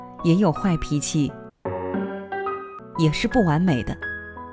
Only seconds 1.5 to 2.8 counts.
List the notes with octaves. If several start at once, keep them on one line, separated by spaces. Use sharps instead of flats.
F#2
G3
G4
D#6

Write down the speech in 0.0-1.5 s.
也有坏脾气，